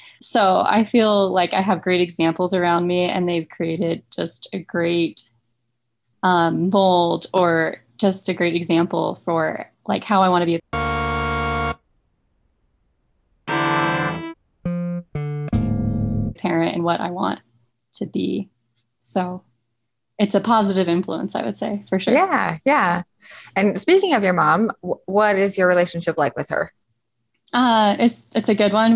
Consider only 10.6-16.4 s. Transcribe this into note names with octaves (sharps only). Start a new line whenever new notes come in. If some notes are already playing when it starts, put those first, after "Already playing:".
D2 A#3 F5 C#6
E2 D3 D4 E4 A4 C5 A#5
F3
D3
D1 G#2 A#3